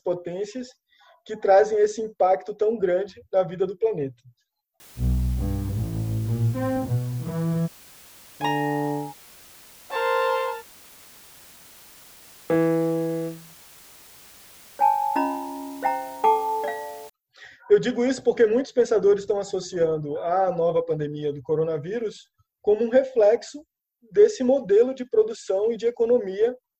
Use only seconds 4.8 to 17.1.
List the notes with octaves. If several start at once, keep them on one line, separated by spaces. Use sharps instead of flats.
B1
G2
A1
A#2
C4
B2
E3
D3 G#5 A#5
A#4 C5 A5
E3
C#5 G#5 A5
C#4 F4 D#5 A#5 B5
C5 E5 G5 A#5
A4 G5 A5 D6
D5 F5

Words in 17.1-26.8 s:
Eu digo isso porque muitos pensadores estão associando a nova pandemia do coronavírus como um reflexo desse modelo de produção e de economia